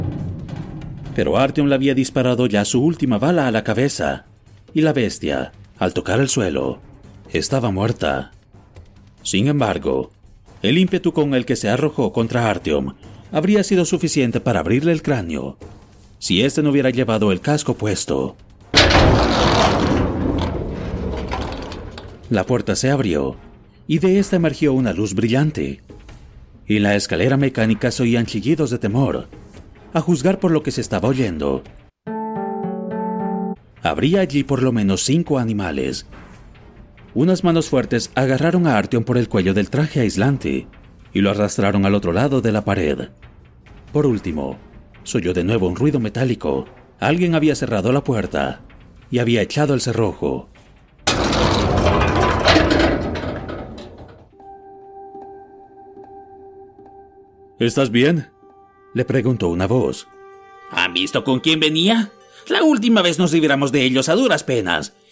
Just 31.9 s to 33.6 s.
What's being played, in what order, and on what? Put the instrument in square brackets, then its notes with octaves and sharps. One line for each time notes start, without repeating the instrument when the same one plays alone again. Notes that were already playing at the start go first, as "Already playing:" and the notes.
[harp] A3
G3
F#3
A3
G3